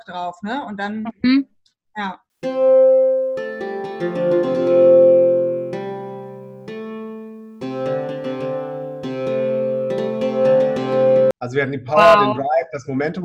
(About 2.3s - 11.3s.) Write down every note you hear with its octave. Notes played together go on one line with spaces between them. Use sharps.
C4 C5
A3 A4
G3 G4
A3 A4
F3 F4
D3 D4
F3 F4
C3 C4
C3 C4
A3
G3
A3
C3 C4
D3 D4
D3 D4
C3 C4
D3 D4
C3 C4
A3
G3
A3
C3 C4
D3 D4
D3 D4
C3 C4
A3
G3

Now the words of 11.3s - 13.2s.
Also wir hatten die Power, wow. den Drive, das Momentum